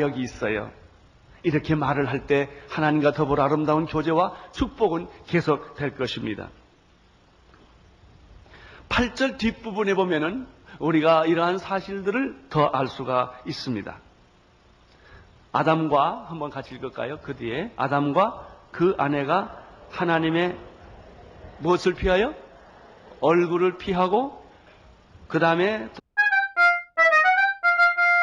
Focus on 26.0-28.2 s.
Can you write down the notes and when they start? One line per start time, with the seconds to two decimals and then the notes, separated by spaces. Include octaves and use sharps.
26.18 G#5
26.32 G5
26.58 F5
26.98 E5
27.11 D#5
27.24 F#5
27.37 G5
27.64 F5
27.78 F5
27.98 F5